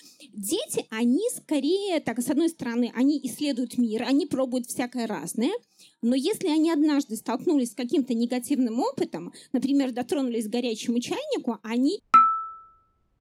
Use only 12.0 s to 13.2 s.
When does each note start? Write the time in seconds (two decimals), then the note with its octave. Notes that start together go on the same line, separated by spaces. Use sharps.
12.14 E6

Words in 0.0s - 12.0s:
дети, они скорее, так, с одной стороны, они исследуют мир, они пробуют всякое разное, но если они однажды столкнулись с каким-то негативным опытом, например, дотронулись к горячему чайнику, они